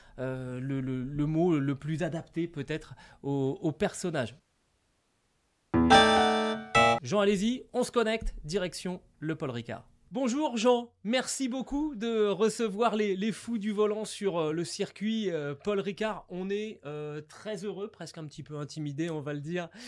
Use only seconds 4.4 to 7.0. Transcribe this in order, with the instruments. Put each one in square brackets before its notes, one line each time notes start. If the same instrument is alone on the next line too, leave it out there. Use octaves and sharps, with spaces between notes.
[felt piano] E2
[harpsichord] A3 D#4 D5 [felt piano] G5 G6
[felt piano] F#5
[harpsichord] A#2 E5